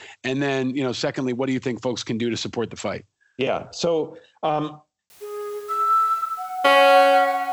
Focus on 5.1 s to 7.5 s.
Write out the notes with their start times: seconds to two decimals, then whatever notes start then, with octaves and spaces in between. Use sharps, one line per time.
5.21 G#4
5.69 E6
6.37 F#5
6.64 C#4 F#5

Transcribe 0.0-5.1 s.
And then, you know, secondly, what do you think folks can do to support the fight? Yeah. So um,